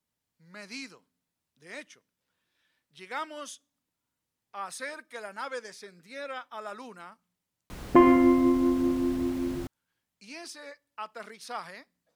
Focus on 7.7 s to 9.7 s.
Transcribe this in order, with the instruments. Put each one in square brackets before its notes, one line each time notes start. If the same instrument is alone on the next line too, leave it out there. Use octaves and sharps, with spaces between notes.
[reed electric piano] C4 F4 C6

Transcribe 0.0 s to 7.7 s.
medido. De hecho, llegamos a hacer que la nave descendiera a la luna